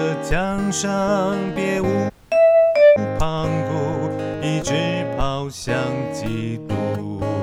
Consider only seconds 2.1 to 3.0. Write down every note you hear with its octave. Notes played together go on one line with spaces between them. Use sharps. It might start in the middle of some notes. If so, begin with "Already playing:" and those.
E5
D5